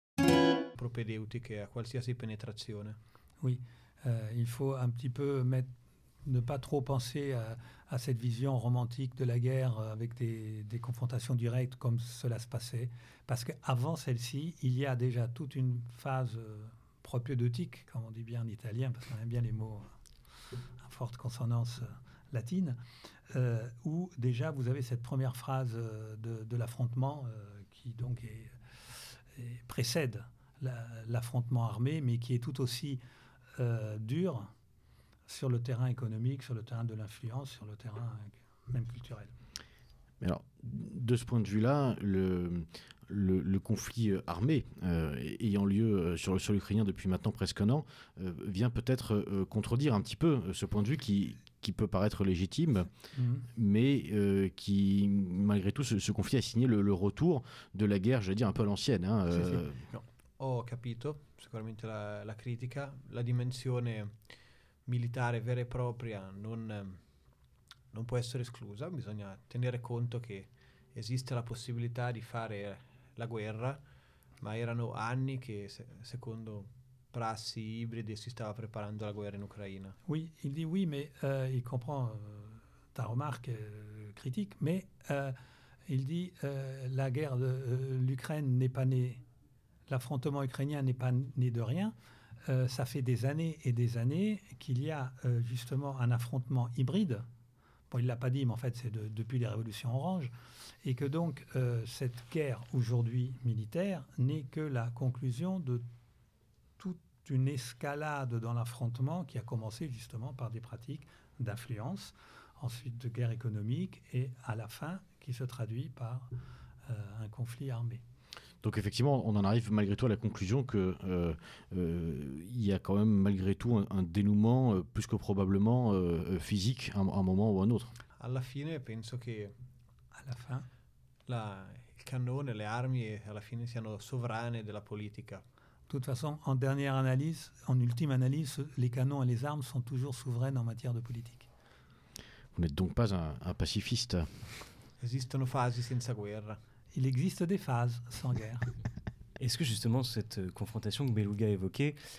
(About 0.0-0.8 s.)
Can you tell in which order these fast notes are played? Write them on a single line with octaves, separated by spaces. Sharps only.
C#4 F4 B3 E4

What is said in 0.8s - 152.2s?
propedeutiche a qualsiasi penetrazione. Oui, euh, il faut un petit peu mettre, ne pas trop penser à, à cette vision romantique de la guerre euh, avec des, des confrontations directes comme cela se passait, parce qu'avant celle-ci, il y a déjà toute une phase euh, propédeutique, comme on dit bien en italien, parce qu'on aime bien les mots euh, à forte consonance latine, euh, où déjà vous avez cette première phrase de, de l'affrontement euh, qui donc est- est- précède la- l'affrontement armé, mais qui est tout aussi euh, dur sur le terrain économique, sur le terrain de l'influence, sur le terrain euh, même culturel. Mais alors, de ce point de vue-là, le, le, le conflit euh, armé euh, ayant lieu sur le sol ukrainien depuis maintenant presque un an euh, vient peut-être euh, contredire un petit peu ce point de vue qui, qui peut paraître légitime, mais euh, qui, malgré tout, ce, ce conflit a signé le, le retour de la guerre, j'allais dire un peu à l'ancienne. hein, euh, Ho capito sicuramente la, la critica, la dimensione militare vera e propria non, non può essere esclusa, bisogna tenere conto che esiste la possibilità di fare la guerra, ma erano anni che se- secondo prassi ibride si stava preparando la guerra in Ucraina. Oui, il dit oui, mais euh, il comprend euh, ta remarque euh, critique, mais euh, il dit la guerre de l'Ukraine n'est pas née, l'affrontement ukrainien n'est pas né de rien. Euh, ça fait des années et des années qu'il y a euh, justement un affrontement hybride. Bon, il l'a pas dit, mais en fait, c'est de- depuis les révolutions oranges. Et que donc, euh, cette guerre aujourd'hui militaire n'est que la conclusion de toute une escalade dans l'affrontement qui a commencé justement par des pratiques d'influence, ensuite de guerre économique et à la fin qui se traduit par un conflit armé. Donc effectivement, on en arrive malgré tout à la conclusion que euh, euh, il y a quand même malgré tout un, un dénouement euh, plus que probablement euh, euh, physique à un, un moment ou à un autre. Alla fine penso che À la fin, la- il cannone, le armi eh, alla fine siano sovrane della politica. de toute façon, en dernière analyse, en ultime analyse, les canons et les armes sont toujours souveraines en matière de politique. Vous n'êtes donc pas un, un pacifiste. Esistono fasi senza guerra. Il existe des phases sans guerre. Est-ce que justement cette euh, confrontation que Beluga évoquait